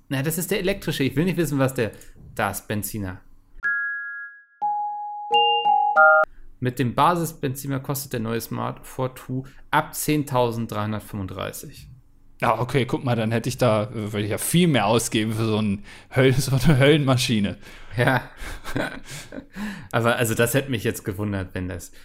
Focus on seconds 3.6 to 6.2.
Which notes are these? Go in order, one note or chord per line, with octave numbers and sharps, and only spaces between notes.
F6 G#6
G#5
A#4 G#5 F7
G5 G#5
D#5 G5 D#6 F6